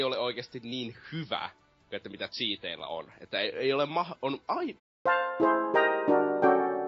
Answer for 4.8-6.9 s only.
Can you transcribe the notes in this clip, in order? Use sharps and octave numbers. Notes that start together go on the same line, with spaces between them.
C5 F5 A5
E4 G#4 C5
G4 A#4 D#5 G5 A#5
D4 F#4 A#4
C#4 F#4 A4 D5 G5